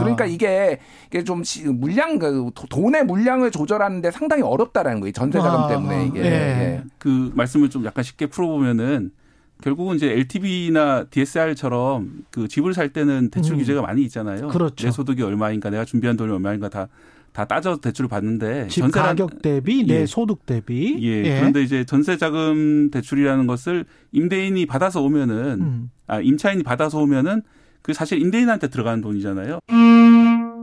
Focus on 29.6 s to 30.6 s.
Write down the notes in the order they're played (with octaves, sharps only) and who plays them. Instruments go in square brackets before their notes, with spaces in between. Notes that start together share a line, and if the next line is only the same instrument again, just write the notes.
[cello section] A#3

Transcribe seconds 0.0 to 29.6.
그, 러니까 이게 이게 좀 물량 그 돈의 물량을 조절하는데 상당히 어렵다라는 거예요. 전세자금 아. 때문에 이게. 네. 그 말씀을 좀 약간 쉽게 풀어보면은 결국은 이제 LTV나 DSR처럼 그 집을 살 때는 대출 음. 규제가 많이 있잖아요. 그렇죠. 내 소득이 얼마인가, 내가 준비한 돈이 얼마인가 다. 다 따져서 대출을 받는데 집 전세 가격 대비 내 예. 소득 대비 예. 예. 그런데 이제 전세 자금 대출이라는 것을 임대인이 받아서 오면은 음. 아 임차인이 받아서 오면은 그 사실 임대인한테 들어가는 돈이잖아요.